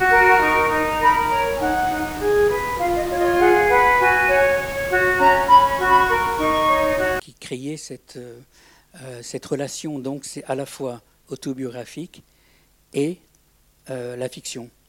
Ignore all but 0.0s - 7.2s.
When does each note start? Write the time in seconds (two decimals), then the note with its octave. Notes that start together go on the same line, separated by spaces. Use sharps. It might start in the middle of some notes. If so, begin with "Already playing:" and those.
Already playing: F#4
0.10 A#4
0.40 D#4 C#6
0.70 D#4
0.99 A#4 B5
1.30 C#5 A#5
1.55 G#5
1.59 D#4 F#5
1.90 D#4
2.20 G#4
2.50 B4
2.79 F4 F5
2.95 D#5
3.10 F4 C#5
3.18 D#5
3.24 C#5
3.40 G#4 F#5
3.70 B4 F#5
3.99 F#4 G#5
4.29 C#5
4.59 C#5
4.89 F#4
5.19 C#4 A#5
5.48 C#4 B5
5.78 F#4 C#6
5.89 B5
5.99 C#6
6.09 A#4
6.38 D#4 C#6
6.69 C#5
6.99 F#4